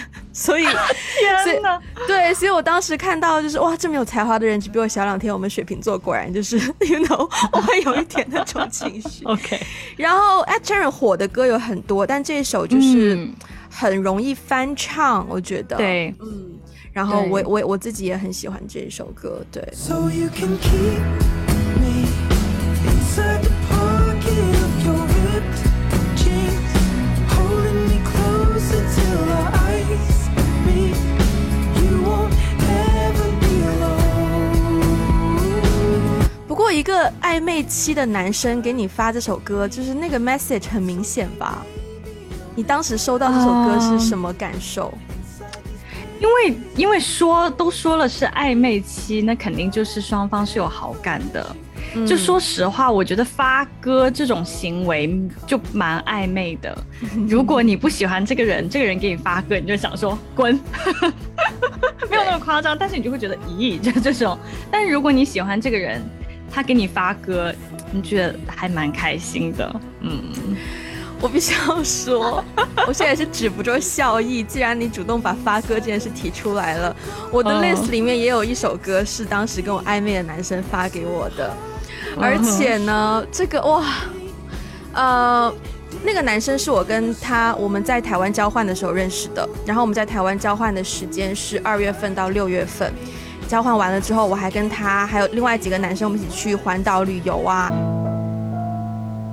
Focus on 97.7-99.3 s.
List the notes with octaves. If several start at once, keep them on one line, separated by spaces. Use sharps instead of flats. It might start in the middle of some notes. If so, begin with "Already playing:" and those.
Already playing: A2 E3 E5
E5
F5